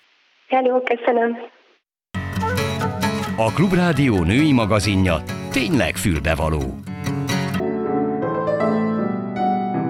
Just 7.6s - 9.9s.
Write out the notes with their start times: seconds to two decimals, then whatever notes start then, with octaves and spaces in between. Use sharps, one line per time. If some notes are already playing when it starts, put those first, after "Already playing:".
Already playing: F#2 D3 F#3 A3 E5
7.84 F#2 D3 F#3 A3
8.21 A2 E3 A3 C5
8.34 C5
8.47 D5
8.60 A2 E3 A3 E5
8.97 B2 G3
9.36 B2 G3 F#5
9.74 C3 E3